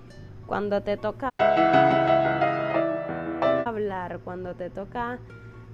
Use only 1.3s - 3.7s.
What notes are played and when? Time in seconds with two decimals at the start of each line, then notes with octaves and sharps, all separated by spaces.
1.39 C#2 E5 F#5
1.56 E3 E5 F#5
1.73 C#3 E5 F#5
1.90 C#3 E5 F#5
2.07 C#2 E5 F#5
2.24 C#2
2.41 C#2 D#5 F5
2.58 C#2
2.70 D#5
2.74 E3 D5 E5
2.91 E3
3.08 E2
3.26 E3
3.42 C3 D5 E5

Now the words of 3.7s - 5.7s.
hablar, cuando te toca,